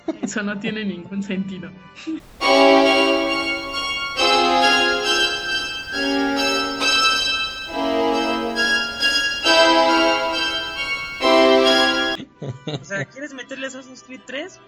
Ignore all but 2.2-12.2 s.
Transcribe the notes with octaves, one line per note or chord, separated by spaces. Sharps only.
C#4 E4 G4 C#6 F6
C#6 F6
C#6 F6
C#6 F6
C4 F4 G#4 E6 G6
F6 G#6
E6 G6
E6 G6
A#3 C#4 G4 F6 G#6
E6 G6
E6 G6
A#3 C#4 E4 G#4
E6 G6
F6 G#6
F6 G#6
C4 E4 G#4 E6 G6
C#6 F6
E6 G6
C#6 F6
C4 E4 G4 C6 E6
F6 G#6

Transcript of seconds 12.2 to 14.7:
o sea, ¿quieres meterle Assassin's Creed 3?